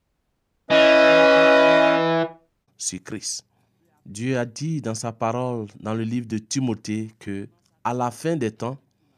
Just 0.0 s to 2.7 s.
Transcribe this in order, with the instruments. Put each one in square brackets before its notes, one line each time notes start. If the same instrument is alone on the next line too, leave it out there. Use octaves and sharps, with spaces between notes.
[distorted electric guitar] E3 [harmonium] C#4 B4 [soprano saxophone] D#5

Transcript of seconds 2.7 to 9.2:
sur Christ. Dieu a dit dans sa parole dans le livre de Timothée que à la fin des temps,